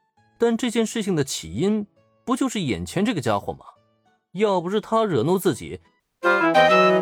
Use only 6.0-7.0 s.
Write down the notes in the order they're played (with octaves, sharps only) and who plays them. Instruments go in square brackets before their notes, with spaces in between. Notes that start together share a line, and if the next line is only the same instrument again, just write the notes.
[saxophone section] G3 C5 [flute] F4
[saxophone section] E3 E4
[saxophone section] E2 C4 [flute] D#5 [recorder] G5
[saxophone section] E3 F#3 [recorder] E6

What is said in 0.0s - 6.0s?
但这件事情的起因不就是眼前这个家伙吗？要不是他惹怒自己，